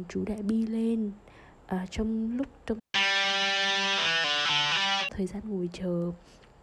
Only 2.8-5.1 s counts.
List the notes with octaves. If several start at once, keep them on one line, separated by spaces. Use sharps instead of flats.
G3
E3
D3
E3
D3
E3
G3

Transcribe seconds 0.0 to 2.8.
chú đại bi lên à, trong lúc trong